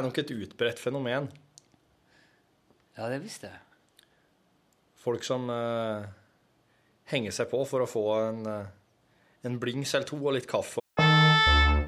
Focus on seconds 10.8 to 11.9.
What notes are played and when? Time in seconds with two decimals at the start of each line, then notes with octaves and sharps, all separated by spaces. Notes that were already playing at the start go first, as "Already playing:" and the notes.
10.99 D#3 A4
11.46 D2